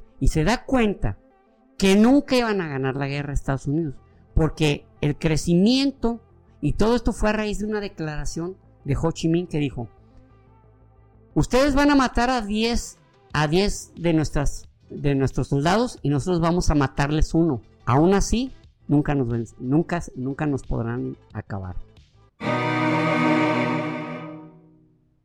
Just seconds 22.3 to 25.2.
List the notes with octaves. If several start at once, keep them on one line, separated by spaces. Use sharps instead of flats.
B2 D#3 E3 B3 D#4 D5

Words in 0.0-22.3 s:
y se da cuenta que nunca iban a ganar la guerra Estados Unidos, porque el crecimiento, y todo esto fue a raíz de una declaración de Ho Chi Minh que dijo, ustedes van a matar a 10 a 10 de nuestras de nuestros soldados y nosotros vamos a matarles uno. Aún así, nunca nos nunca nunca nos podrán acabar.